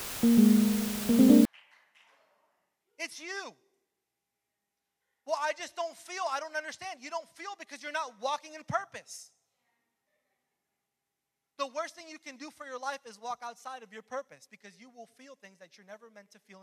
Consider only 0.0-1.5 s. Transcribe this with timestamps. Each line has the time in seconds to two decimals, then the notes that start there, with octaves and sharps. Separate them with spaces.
0.23 A#3
0.38 G#3
1.09 A#3
1.19 G#3 C4
1.29 A#3 D4